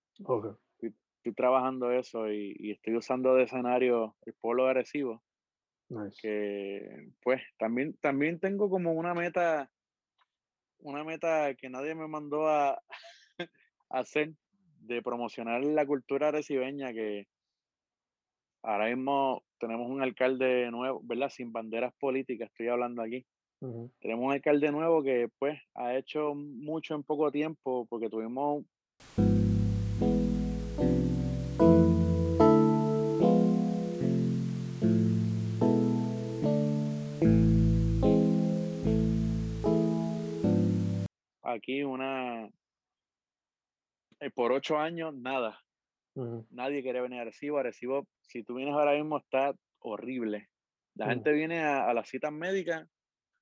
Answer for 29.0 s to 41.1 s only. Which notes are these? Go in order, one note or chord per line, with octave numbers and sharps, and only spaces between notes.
G#1 G#2 F3 B3
A1 A2 E3 G#3 B3
C2 C3 F3 B3 D4
F2 E3 A3 E4 B4
D3 A3 E4 A4 E5
F3 G#3 B3 F4
C3 F3 A3
A2 F3 A3
B2 G#3 B3 E4 A4
D3 A3 D4
A1 A2 E3
E3 G#3 C4
A1 A2 E3 A3
E3 A3 E4 G#4
G#2 F3 B3 D4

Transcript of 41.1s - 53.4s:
aquí una, eh, por ocho años, nada. Nadie quiere venir a Arecibo. Arecibo, si tú vienes ahora mismo, está horrible. La gente viene a, a las citas médicas